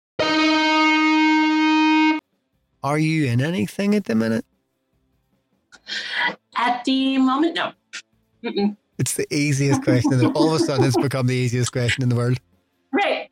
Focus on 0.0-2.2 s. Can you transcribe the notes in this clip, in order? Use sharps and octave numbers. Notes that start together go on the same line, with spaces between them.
D#4 D#5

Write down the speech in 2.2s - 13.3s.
Are you in anything at the minute? At the moment, no. Mm-mm. It's the easiest question. The, all of a sudden, it's become the easiest question in the world. Right.